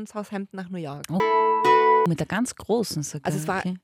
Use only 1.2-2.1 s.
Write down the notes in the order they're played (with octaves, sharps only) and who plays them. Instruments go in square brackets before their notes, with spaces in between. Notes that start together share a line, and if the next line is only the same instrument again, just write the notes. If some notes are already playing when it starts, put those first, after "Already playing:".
Already playing: [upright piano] A3 [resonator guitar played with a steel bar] E4 A4
[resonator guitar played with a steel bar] F#4 B4